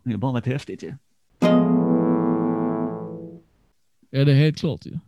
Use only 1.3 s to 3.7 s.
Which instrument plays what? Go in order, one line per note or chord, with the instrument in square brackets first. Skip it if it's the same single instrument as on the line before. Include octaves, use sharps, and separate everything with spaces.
[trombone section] A2 E3 [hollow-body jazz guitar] F3 G#3 D#5 [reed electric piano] B3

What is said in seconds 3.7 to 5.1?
Ja, det är helt klart ju.